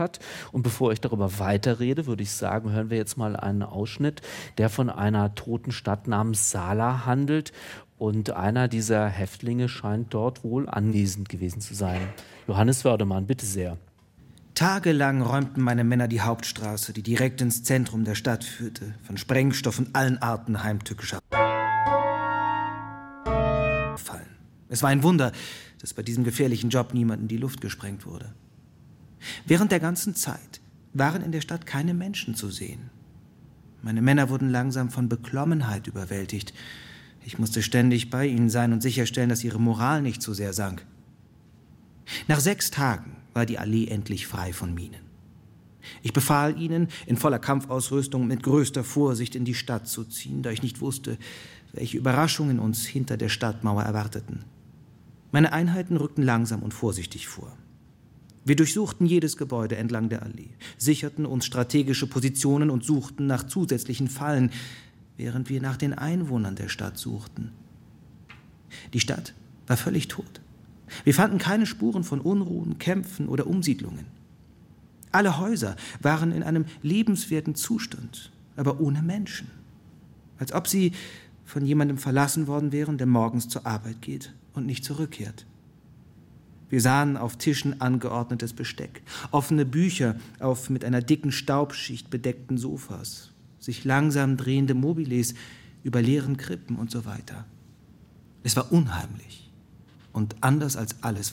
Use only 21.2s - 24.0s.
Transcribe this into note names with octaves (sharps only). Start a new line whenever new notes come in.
A2 E4 B4 C#5 F5 A5
A1 C#4 D#4 A#5
B1 C#3 A3 D#5